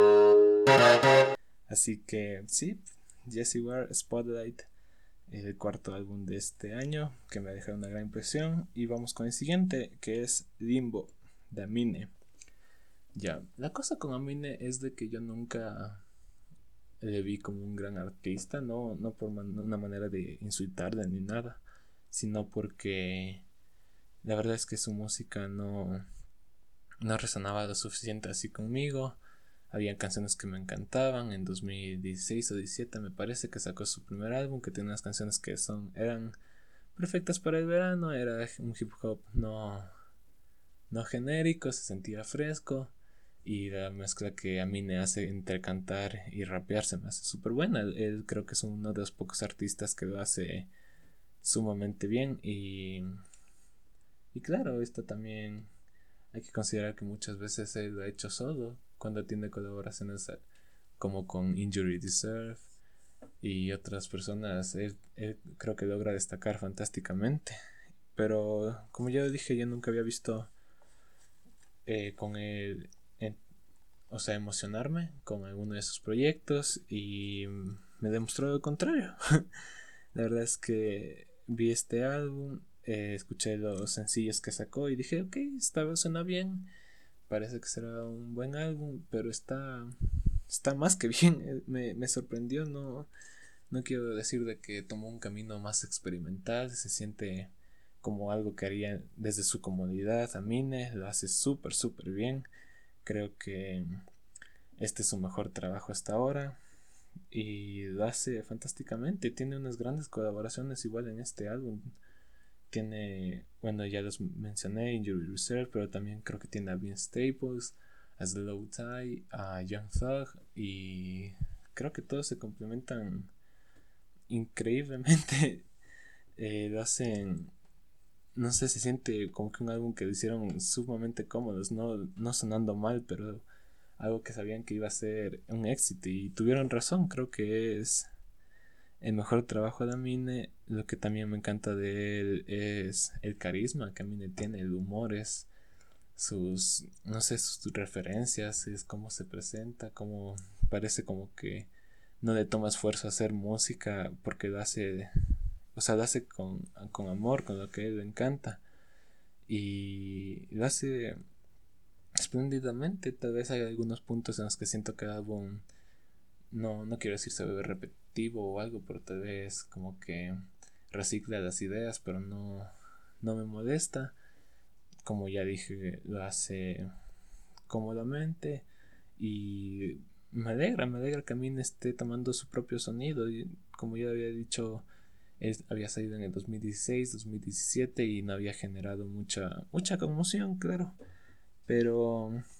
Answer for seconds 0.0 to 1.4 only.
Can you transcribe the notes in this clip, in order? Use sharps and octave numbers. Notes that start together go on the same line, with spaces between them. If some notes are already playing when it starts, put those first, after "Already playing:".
Already playing: G#2
C3
A#2
C3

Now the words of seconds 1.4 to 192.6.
Así que sí, Jesse Ware Spotlight, el cuarto álbum de este año, que me ha dejado una gran impresión. Y vamos con el siguiente, que es Limbo, de Amine. Ya, la cosa con Amine es de que yo nunca le vi como un gran artista, no, no por una manera de insultarle ni nada, sino porque la verdad es que su música no, no resonaba lo suficiente así conmigo. Había canciones que me encantaban. En 2016 o 2017 me parece que sacó su primer álbum que tiene unas canciones que son eran perfectas para el verano. Era un hip hop no, no genérico, se sentía fresco. Y la mezcla que a mí me hace entre cantar y rapear se me hace súper buena. Él creo que es uno de los pocos artistas que lo hace sumamente bien. Y, y claro, esto también hay que considerar que muchas veces él lo ha hecho solo. Cuando tiene colaboraciones eh, como con Injury Deserve y otras personas, él, creo que logra destacar fantásticamente. Pero como ya dije, yo nunca había visto eh, con él o sea, emocionarme con alguno de sus proyectos y me demostró lo contrario. la verdad es que vi este álbum, eh, escuché los sencillos que sacó y dije, ok, esta suena bien, parece que será un buen álbum, pero está, está más que bien, me, me sorprendió, no, no quiero decir de que tomó un camino más experimental, se siente como algo que haría desde su comodidad a Mine, lo hace súper, súper bien. Creo que este es su mejor trabajo hasta ahora y lo hace fantásticamente. Tiene unas grandes colaboraciones igual en este álbum. Tiene, bueno, ya los mencioné, Injury Reserve, pero también creo que tiene a Vince Staples, a Slow Tie, a Young Thug y creo que todos se complementan increíblemente. Eh, lo hacen no sé, se siente como que un álbum que lo hicieron sumamente cómodos, no, no sonando mal, pero algo que sabían que iba a ser un éxito y tuvieron razón, creo que es el mejor trabajo de Amine, lo que también me encanta de él es el carisma que Amine tiene, el humor es sus, no sé, sus referencias, es cómo se presenta, cómo parece como que no le toma esfuerzo hacer música porque lo hace o sea, lo hace con, con amor, con lo que a él le encanta. Y lo hace espléndidamente. Tal vez hay algunos puntos en los que siento que el álbum no, no quiero decir se ve repetitivo o algo, pero tal vez como que recicla las ideas, pero no, no me molesta. Como ya dije, lo hace cómodamente y me alegra, me alegra que a mí esté tomando su propio sonido y como ya había dicho había salido en el 2016, 2017 y no había generado mucha, mucha conmoción, claro. Pero